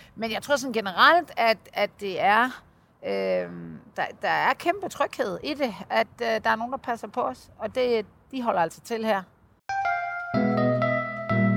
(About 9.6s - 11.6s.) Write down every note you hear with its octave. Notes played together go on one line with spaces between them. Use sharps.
G5
F5
B2 G#3 B3 E5
D#5
E5
A#2 G3 A#3 E5